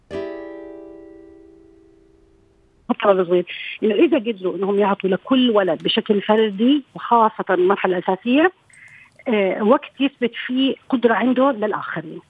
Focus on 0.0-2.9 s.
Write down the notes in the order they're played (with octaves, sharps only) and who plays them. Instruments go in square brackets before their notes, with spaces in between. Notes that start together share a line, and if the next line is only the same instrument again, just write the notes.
[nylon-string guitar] E4 G4 G#4 D5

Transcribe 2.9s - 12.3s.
حتى صغير إنه إذا قدروا إنهم يعطوا لكل ولد بشكل فردي وخاصة المرحلة الأساسية آه وقت يثبت فيه قدرة عنده للآخرين.